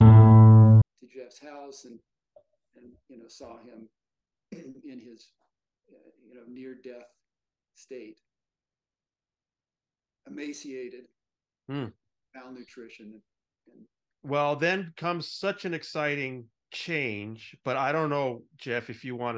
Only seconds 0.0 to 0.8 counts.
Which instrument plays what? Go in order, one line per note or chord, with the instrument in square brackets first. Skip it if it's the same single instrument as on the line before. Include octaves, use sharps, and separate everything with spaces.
[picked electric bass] A2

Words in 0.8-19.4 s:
to Geoff's house and and you know saw him in his uh, you know near death state, emaciated, mm. malnutrition, and well, then comes such an exciting change, but I don't know, Geoff, if you want